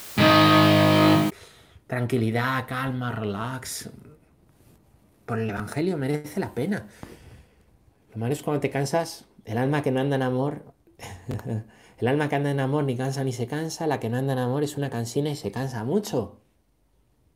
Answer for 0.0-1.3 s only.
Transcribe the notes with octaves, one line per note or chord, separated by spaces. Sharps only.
G#2 D#3